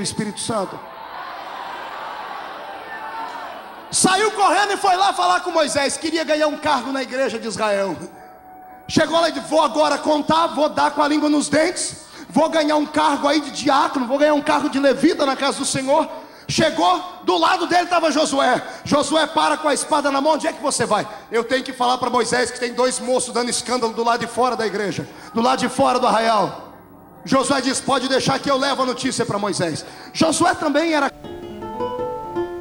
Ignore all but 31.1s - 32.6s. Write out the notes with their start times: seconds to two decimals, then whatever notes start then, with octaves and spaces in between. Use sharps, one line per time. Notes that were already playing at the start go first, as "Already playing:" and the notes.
Already playing: D3
31.24 F2 G#4
31.42 G#4
31.50 G#3
31.62 A4
31.73 B3
31.80 B4
31.98 D3 A4
32.23 F2
32.36 F4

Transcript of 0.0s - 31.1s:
Espírito Santo? Saiu correndo e foi lá falar com Moisés. Queria ganhar um cargo na igreja de Israel. Chegou lá e disse: Vou agora contar, vou dar com a língua nos dentes, vou ganhar um cargo aí de diácono, vou ganhar um cargo de levita na casa do Senhor. Chegou, do lado dele estava Josué. Josué para com a espada na mão, onde é que você vai? Eu tenho que falar para Moisés que tem dois moços dando escândalo do lado de fora da igreja, do lado de fora do arraial. Josué diz: Pode deixar que eu levo a notícia para Moisés. Josué também era